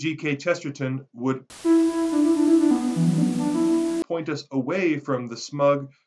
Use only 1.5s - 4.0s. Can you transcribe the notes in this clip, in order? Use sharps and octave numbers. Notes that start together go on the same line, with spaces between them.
E4
E4
D4
E4
D4
E4
D4
B3
E3
F#3
D4
B3
D4
E4